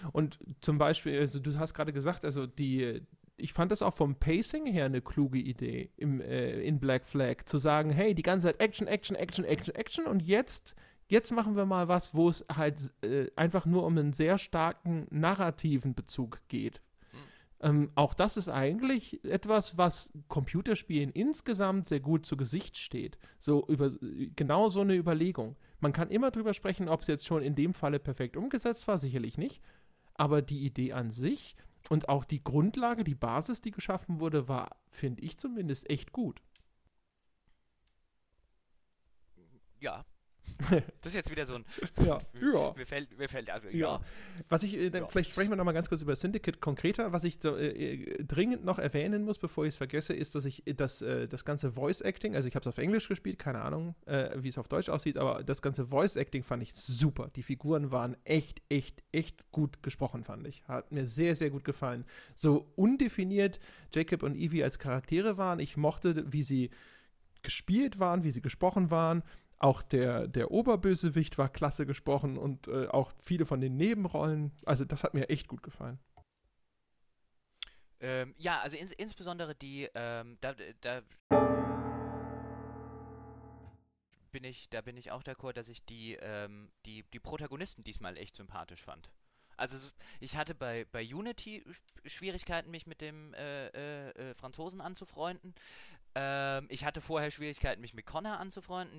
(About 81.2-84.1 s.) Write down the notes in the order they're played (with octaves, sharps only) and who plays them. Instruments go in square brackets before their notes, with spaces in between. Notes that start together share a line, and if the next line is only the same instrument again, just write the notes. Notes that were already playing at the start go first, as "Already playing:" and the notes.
[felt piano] D#1 C2 G#4 A4 D5 G#5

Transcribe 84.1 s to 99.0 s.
bin ich, da bin ich auch d'accord, dass ich die, ähm, die, die Protagonisten diesmal echt sympathisch fand. Also ich hatte bei, bei Unity Schwierigkeiten, mich mit dem äh, äh, äh, Franzosen anzufreunden. Ähm, ich hatte vorher Schwierigkeiten, mich mit Connor anzufreunden.